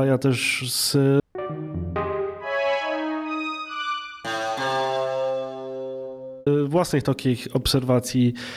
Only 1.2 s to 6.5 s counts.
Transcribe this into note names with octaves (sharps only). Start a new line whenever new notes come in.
F#4 D5
D#3
F2
G4 G#4 D#5 C6 D#6
C#5 E5 G#5 B5
D#4
D#6
D6 F#6
A2
C3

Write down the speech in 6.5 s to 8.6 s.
własnych takich obserwacji